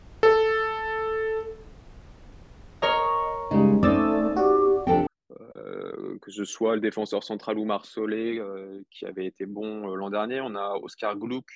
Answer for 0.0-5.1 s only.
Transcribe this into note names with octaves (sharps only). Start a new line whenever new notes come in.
A4
A#4 C#5 D#5 A#5 C#6
C#3 G3 G#3 D#4
A3 C4 C#4 D#4 D5 E6 A6
F#4 G4 D5
C3 F3 D4 A4 G5